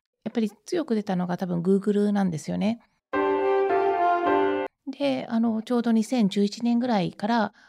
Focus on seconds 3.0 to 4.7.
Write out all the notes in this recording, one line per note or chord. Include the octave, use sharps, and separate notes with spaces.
D4 G4 C5
G4
F4 G4 A4
F4
D4 G4 C5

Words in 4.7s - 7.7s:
で、あの、ちょうど2011年ぐらいから、